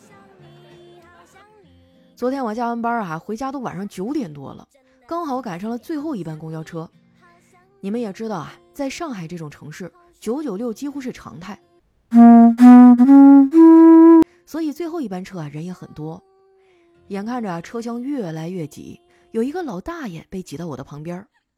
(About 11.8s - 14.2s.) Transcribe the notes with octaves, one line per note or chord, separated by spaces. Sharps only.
A#3
B3
B3
C#4
E4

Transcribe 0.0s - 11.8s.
昨天我加完班啊回家都晚上九点多了，刚好赶上了最后一班公交车。你们也知道啊。在上海这种城市，九九六几乎是常态，